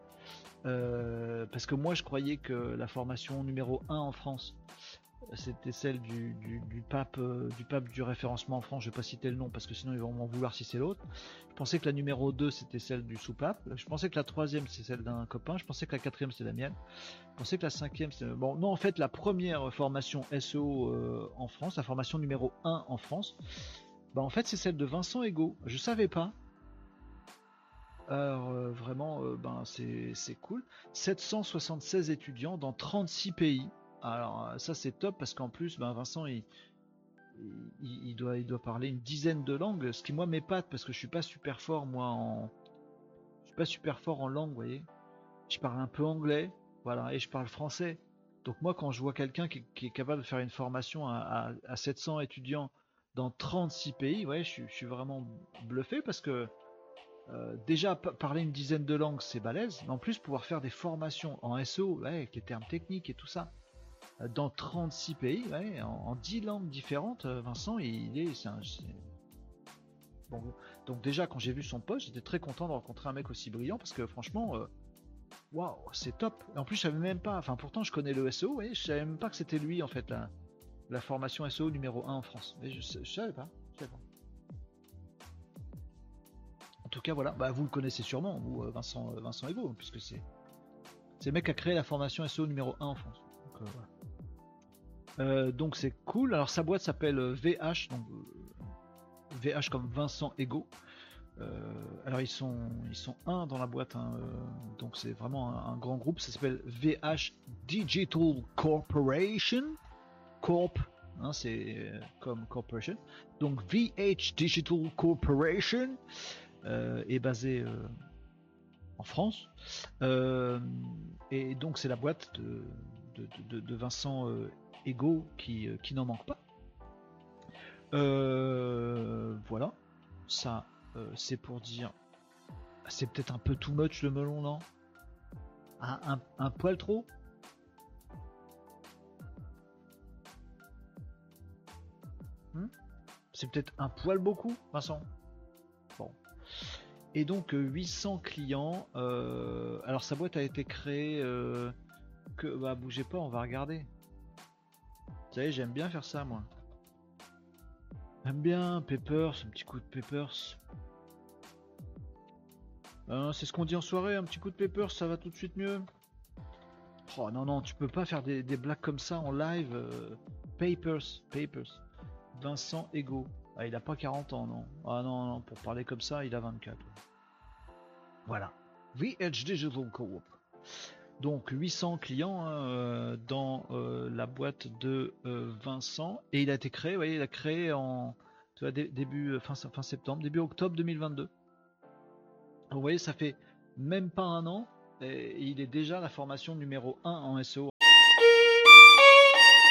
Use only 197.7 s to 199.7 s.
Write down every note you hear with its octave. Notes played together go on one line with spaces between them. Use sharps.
A#5
A#4
D6
C#5
A#5